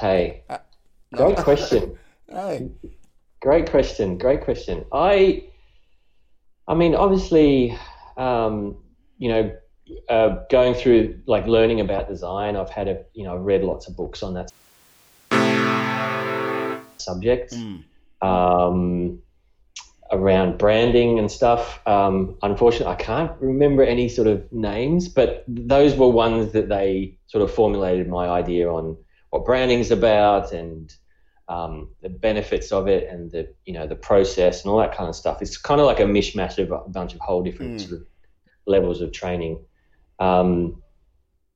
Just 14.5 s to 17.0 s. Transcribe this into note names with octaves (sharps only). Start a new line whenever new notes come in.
A2 C3 A3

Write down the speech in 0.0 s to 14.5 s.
hey great question Hey, Great question. Great question. I, I mean, obviously, um, you know, uh, going through like learning about design, I've had a, you know, I've read lots of books on that